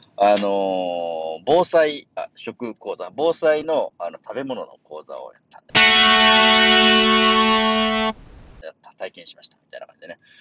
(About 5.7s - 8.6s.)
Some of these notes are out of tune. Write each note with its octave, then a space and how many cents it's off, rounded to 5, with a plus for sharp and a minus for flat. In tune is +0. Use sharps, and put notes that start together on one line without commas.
A3 +0 F#4 +0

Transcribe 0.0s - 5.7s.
あのー、防災あ食講座、防災のあの食べ物の講座を